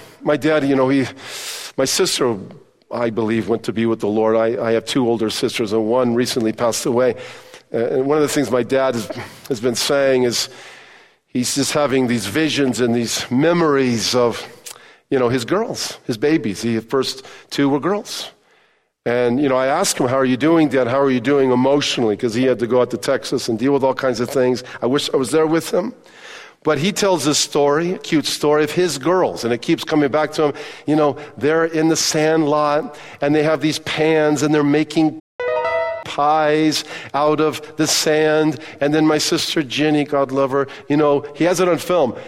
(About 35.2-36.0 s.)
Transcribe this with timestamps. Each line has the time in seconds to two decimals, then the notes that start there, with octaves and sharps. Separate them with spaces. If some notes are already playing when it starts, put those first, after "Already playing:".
35.40 B4
35.48 D#5
35.56 A#5
35.65 E5